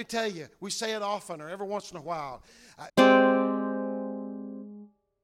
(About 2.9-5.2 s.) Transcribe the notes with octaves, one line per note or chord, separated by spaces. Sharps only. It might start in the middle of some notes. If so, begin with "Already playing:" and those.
G#3 C4 G4 D5